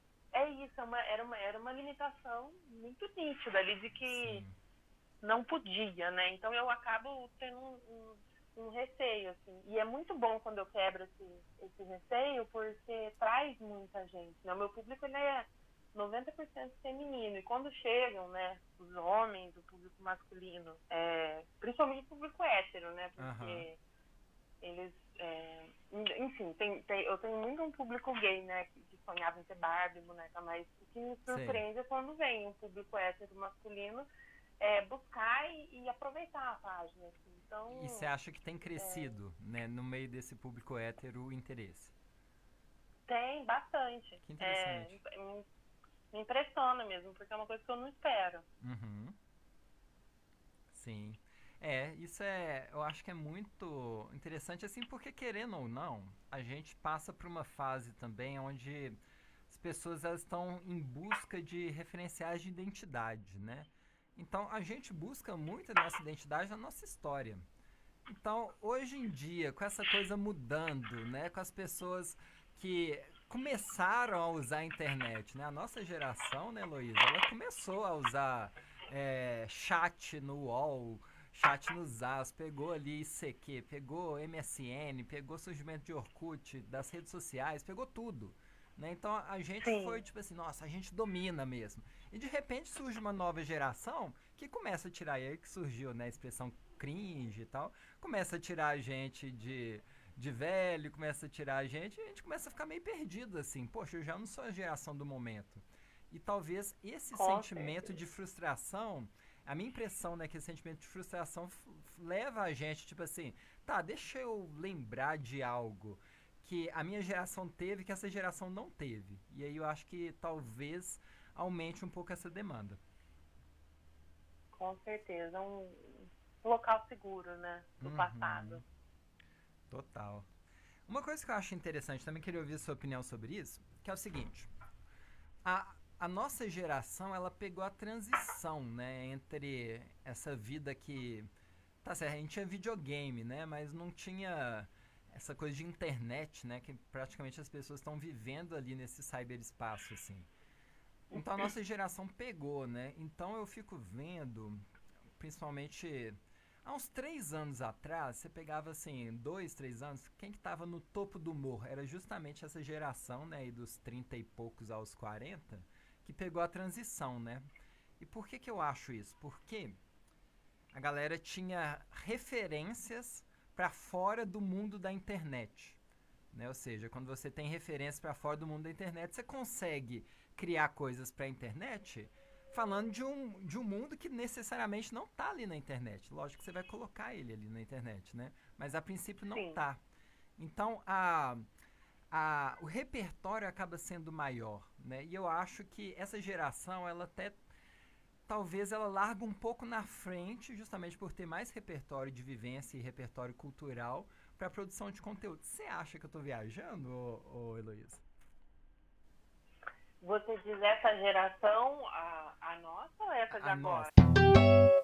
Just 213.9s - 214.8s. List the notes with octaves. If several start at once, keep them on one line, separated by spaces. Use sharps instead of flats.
F2 B2 E3
G4
G2 B3 C#5 E5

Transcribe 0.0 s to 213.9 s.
é isso, é uma, era, uma, era uma limitação muito nítida ali de que Sim. não podia, né? Então eu acabo tendo um, um, um, receio, assim. E é muito bom quando eu quebro esse, esse receio, porque traz muita gente. Né? O meu público ele é 90% feminino. E quando chegam, né, os homens, o público masculino, é, principalmente o público hétero, né? Porque uhum. eles é, enfim, tem, tem, eu tenho muito um público gay, né, que, sonhava em ser Barbie, boneca, mas o que me surpreende Sim. é quando vem um público hétero masculino é, buscar e, e, aproveitar a página. Assim. Então, e você acha que tem crescido, é, né, no meio desse público hétero o interesse? Tem, bastante. Que interessante. É, me, me impressiona mesmo, porque é uma coisa que eu não espero. Uhum. Sim. É, isso é, eu acho que é muito interessante assim, porque querendo ou não, a gente passa por uma fase também onde as pessoas elas estão em busca de referenciais de identidade, né? Então a gente busca muito a nossa identidade na nossa história. Então, hoje em dia, com essa coisa mudando, né, com as pessoas que começaram a usar a internet, né? A nossa geração, né, Luísa, ela começou a usar é, chat no UOL, chat no Zaz, pegou ali ICQ, pegou MSN, pegou surgimento de Orkut, das redes sociais, pegou tudo. Né? Então a gente Sim. foi tipo assim, nossa, a gente domina mesmo. E de repente surge uma nova geração que começa a tirar, e aí que surgiu né, a expressão cringe e tal, começa a tirar a gente de, de velho, começa a tirar a gente, e a gente começa a ficar meio perdido assim, poxa, eu já não sou a geração do momento. E talvez esse Com sentimento certeza. de frustração a minha impressão, né, que esse sentimento de frustração leva a gente, tipo assim, tá, deixa eu lembrar de algo que a minha geração teve que essa geração não teve. E aí eu acho que talvez aumente um pouco essa demanda. Com certeza, um local seguro, né, do uhum. passado. Total. Uma coisa que eu acho interessante, também queria ouvir a sua opinião sobre isso, que é o seguinte. A, a nossa geração, ela pegou a transição, né, entre essa vida que... Tá certo, a gente tinha videogame, né, mas não tinha essa coisa de internet, né, que praticamente as pessoas estão vivendo ali nesse cyberespaço, assim. Então a nossa geração pegou, né? Então eu fico vendo, principalmente Há uns três anos atrás, você pegava assim, dois, três anos, quem que estava no topo do morro era justamente essa geração, né, dos 30 e poucos aos 40, que pegou a transição, né? E por que que eu acho isso? Porque a galera tinha referências para fora do mundo da internet. Né? Ou seja, quando você tem referências para fora do mundo da internet, você consegue criar coisas para a internet falando de um, de um mundo que necessariamente não está ali na internet. Lógico que você vai colocar ele ali na internet, né? Mas a princípio não está. Então, a, a, o repertório acaba sendo maior, né? E eu acho que essa geração, ela até talvez ela larga um pouco na frente, justamente por ter mais repertório de vivência e repertório cultural para produção de conteúdo. Você acha que eu estou viajando, ô, ô Heloísa? Você diz essa geração, a, a nossa ou essa de a agora nossa.